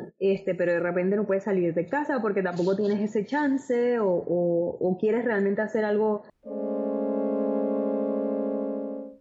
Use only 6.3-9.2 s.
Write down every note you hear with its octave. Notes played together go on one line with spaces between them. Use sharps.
G#3 A3 C#4 C5 D5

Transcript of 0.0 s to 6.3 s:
este, pero de repente no puedes salir de casa porque tampoco tienes ese chance o, quieres realmente hacer algo